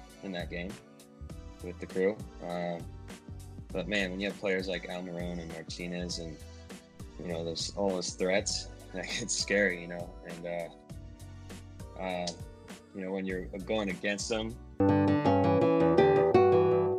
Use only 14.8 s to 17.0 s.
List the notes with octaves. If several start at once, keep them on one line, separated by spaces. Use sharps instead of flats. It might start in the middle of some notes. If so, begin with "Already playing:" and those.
Already playing: G2 D4
D3
D3
G2 C#4
E3
E3
E2
D3 G4
E2
G2 F#4
E3
G2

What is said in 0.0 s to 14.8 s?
in that game with the crew. Um, but man, when you have players like Al Almiron and Martinez, and you know, those all those threats, like, it's scary, you know, and uh, uh, you know when you're going against them